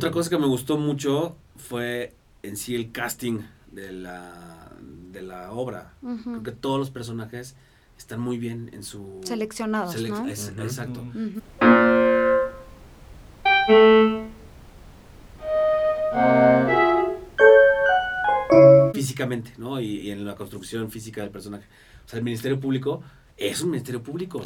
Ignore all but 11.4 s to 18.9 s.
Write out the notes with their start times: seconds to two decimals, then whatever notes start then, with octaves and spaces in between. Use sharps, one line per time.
11.61 A#2 C5
13.45 G5
13.68 A3
15.42 D#5
16.13 C3 A#3 C5 D#5 F#5
16.67 F4 F#4 G#4 E5
17.38 A4 C#5 G6
17.86 F#5 F#6
18.24 C5 G#5
18.50 C#3 E4 C#5